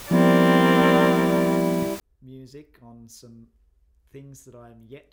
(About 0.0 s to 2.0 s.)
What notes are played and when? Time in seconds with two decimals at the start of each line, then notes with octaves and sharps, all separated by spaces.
0.11 F3 G3 B3 C4 E4 A#4 D5